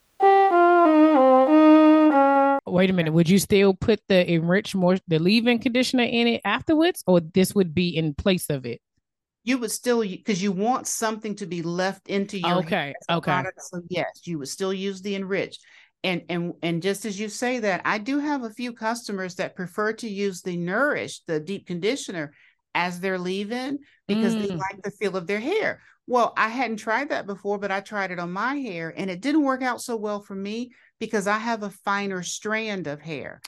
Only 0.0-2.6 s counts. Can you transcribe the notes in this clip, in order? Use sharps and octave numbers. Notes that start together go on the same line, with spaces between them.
G4
F4
D#4
C4
D#4
C#4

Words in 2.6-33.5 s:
wait a minute. Would you still put the enrich more the leave-in conditioner in it afterwards, or this would be in place of it? You would still because you want something to be left into your Okay. Okay. product. So yes, you would still use the enrich. And and and just as you say that, I do have a few customers that prefer to use the nourish, the deep conditioner, as their leave-in because they Mm. like the feel of their hair. Well, I hadn't tried that before, but I tried it on my hair and it didn't work out so well for me because I have a finer strand of hair.